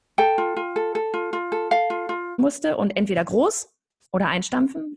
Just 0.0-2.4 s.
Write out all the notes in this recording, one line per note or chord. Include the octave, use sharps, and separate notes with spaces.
A4 G5
F4
F4
A4
A4
F4
F4
A4
A4 F5
F4
F4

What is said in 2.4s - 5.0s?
musste und entweder groß oder einstampfen.